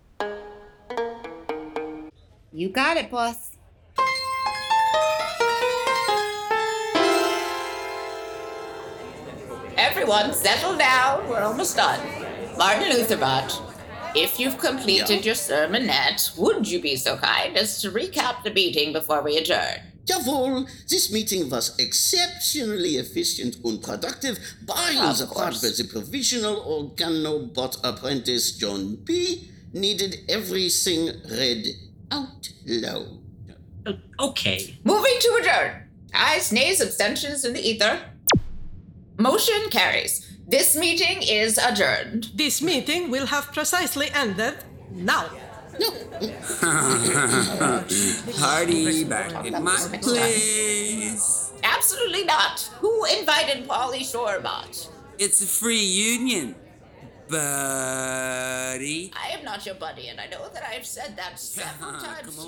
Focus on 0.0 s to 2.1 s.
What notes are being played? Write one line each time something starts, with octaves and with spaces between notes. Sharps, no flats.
G#3
B3
A#3
E3
D#3
D#3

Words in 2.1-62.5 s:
You got it, boss. Everyone, settle down. We're almost done. Martin Lutherbot, if you've completed your sermonette, would you be so kind as to recap the meeting before we adjourn? Jawohl, this meeting was exceptionally efficient and productive, barring Of the part course. where the provisional organobot apprentice John B needed everything read out loud. Uh, okay. Moving to adjourn. Ayes, nays, abstentions in the ether. Motion carries. This meeting is adjourned. This meeting will have precisely ended now. Party back in my place. Absolutely not. Who invited Polly Shorebot? It's a free union, buddy. I am not your buddy, and I know that I've said that several times to